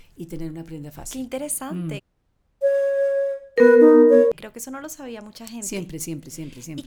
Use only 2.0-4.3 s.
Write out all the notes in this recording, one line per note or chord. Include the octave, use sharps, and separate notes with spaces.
C#5
B3 A#4 B4
D#4
C#5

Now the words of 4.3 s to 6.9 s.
Mm. Creo que eso no lo sabía mucha gente. Siempre, siempre, siempre, Y siempre.